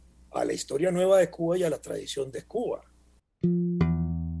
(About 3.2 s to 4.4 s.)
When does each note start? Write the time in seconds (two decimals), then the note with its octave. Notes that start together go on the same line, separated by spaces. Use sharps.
3.44 F3
3.80 E2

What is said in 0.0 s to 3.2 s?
a la historia nueva de Cuba y a la tradición de Cuba.